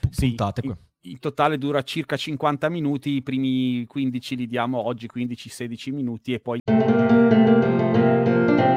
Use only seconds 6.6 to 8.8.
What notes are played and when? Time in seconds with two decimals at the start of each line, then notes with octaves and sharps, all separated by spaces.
6.68 C3 A3
6.80 A3
6.88 A#3
6.99 C3
7.09 A#3
7.31 C3 A3
7.47 A#3
7.62 F3 G3
7.79 A3
7.94 C3 A#3
8.26 F3 A#3
8.48 D4
8.58 C3 C4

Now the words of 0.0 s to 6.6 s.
puntate. Sì, in totale dura circa 50 minuti, i primi 15 li diamo oggi, 15-16 minuti e poi